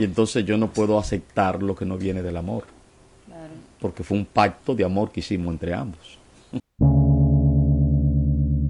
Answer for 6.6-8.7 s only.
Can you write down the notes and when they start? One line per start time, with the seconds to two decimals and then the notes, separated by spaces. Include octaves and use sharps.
6.81 D2 C#3